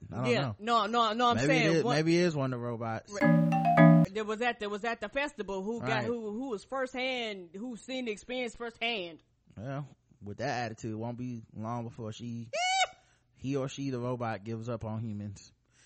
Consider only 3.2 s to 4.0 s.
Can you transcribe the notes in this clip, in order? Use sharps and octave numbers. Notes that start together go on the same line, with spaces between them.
E3 A#3 D4 D5
G5
F5
E3 A#3 D4 E5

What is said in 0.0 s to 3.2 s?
I don't yeah, know. no, no, no. I'm maybe saying it is, what- maybe it is one of the robots.